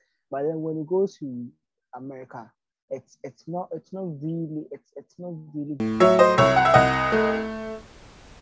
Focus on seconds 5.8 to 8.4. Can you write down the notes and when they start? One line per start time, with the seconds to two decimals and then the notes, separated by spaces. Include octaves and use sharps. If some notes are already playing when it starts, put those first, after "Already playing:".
Already playing: A2
6.00 F#3 C#5 E5
6.19 C5 D#5
6.38 C2 C#5 E5
6.56 F#5
6.65 E5
6.74 C2 D#5 F#5
7.12 A3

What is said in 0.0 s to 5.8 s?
But then when you go to America, it's it's not it's not really it's it's not really